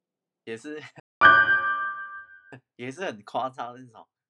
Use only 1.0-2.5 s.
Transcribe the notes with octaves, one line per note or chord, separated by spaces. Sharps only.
D6 F#6 G6